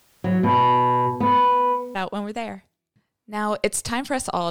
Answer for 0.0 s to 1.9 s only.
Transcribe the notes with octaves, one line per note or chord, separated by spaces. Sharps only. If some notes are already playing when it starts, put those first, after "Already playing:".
F#3
B2
B3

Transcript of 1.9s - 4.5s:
out when we're there. Now, it's time for us all